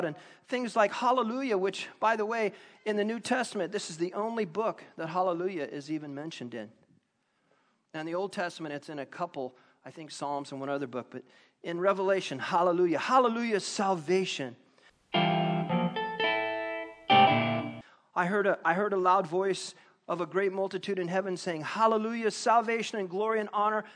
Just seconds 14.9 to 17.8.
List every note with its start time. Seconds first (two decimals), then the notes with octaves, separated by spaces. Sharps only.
15.14 D3 E3 G3 E4 F4 A4
15.70 F3 F#3 A#3
15.96 A4
16.20 E4 A4
17.10 G#2 C3 A3 C4 D4 G4
17.27 A#2 D3 E4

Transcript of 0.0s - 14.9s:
and things like hallelujah which by the way in the new testament this is the only book that hallelujah is even mentioned in. And the old testament it's in a couple I think Psalms and one other book, but in Revelation, hallelujah, hallelujah, salvation.